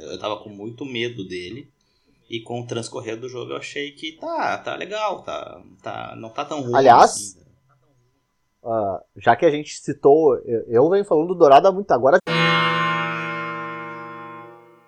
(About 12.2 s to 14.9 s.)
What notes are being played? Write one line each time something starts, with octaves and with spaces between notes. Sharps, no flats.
A#2 E3 A#3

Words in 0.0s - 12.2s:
Eu tava com muito medo dele. E com o transcorrer do jogo eu achei que tá, tá legal, tá, tá, não tá tão ruim. Aliás, assim. uh, já que a gente citou, eu, eu venho falando do Dourado há muito, agora